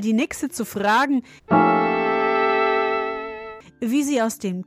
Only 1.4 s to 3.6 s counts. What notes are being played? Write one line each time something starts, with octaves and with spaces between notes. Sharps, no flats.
F3 A3 A#3 C#4 D#4 G4 A4 E5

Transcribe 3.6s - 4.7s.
wie sie aus den